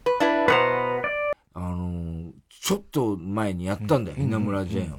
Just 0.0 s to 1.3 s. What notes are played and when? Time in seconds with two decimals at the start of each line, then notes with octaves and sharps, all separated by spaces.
0.06 B4
0.20 D4 E4 B4
0.48 B2 B3 B4 C5 F#5 A#5
1.04 D5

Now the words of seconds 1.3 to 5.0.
あのー、ちょっと前にやったんだよ、うん稲村ジェーンを。